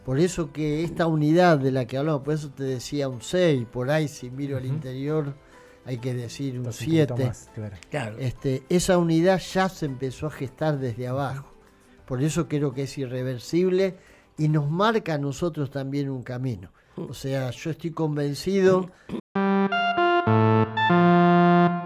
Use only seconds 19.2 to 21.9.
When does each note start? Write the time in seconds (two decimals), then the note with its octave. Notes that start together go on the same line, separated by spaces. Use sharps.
19.35 G3
19.72 F5
19.97 F4
20.27 A2
20.77 A5
20.90 F3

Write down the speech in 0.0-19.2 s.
Por eso que esta unidad de la que hablamos, por eso te decía un 6, por ahí si miro al interior hay que decir un Entonces, un poquito 7. más, claro. Claro. Este, esa unidad ya se empezó a gestar desde abajo. Por eso creo que es irreversible y nos marca a nosotros también un camino. O sea, yo estoy convencido